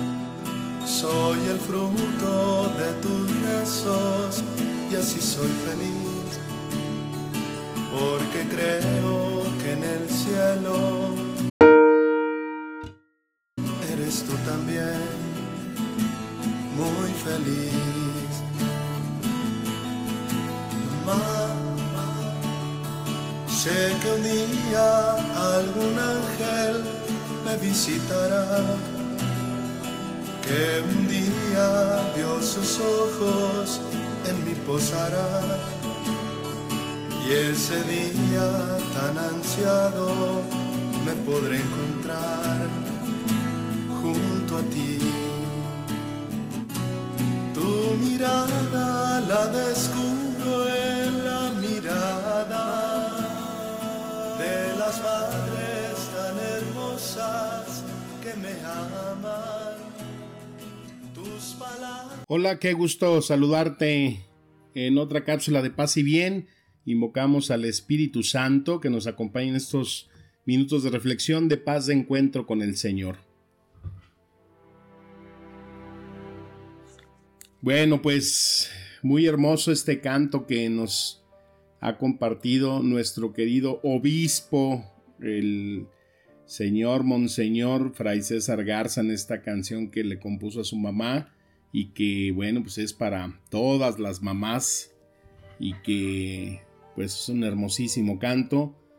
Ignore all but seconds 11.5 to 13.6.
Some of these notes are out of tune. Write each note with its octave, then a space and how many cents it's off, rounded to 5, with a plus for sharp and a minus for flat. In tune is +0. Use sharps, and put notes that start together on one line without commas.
D#4 -5 A#4 +0